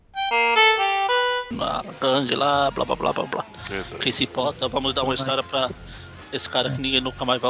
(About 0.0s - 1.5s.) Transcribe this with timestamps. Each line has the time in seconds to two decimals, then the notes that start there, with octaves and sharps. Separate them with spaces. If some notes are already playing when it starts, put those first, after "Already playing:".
0.16 G5
0.31 A#3
0.56 A4
0.78 G4
1.08 B4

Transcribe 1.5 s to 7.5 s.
na gangue lá, blá blá blá blá blá. Verdade. Quem se importa, vamos dar uma história pra esse cara que ninguém nunca mais vai